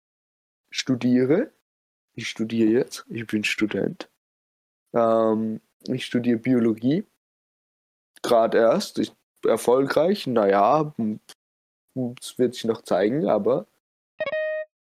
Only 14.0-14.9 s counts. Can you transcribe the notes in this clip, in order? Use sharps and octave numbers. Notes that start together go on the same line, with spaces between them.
D#5
C#5
D#5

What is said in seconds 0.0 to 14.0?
studiere. Ich studiere jetzt. Ich bin Student. Ähm, ich studiere Biologie. Gerade erst. Ich, erfolgreich. Naja, es wird sich noch zeigen, aber.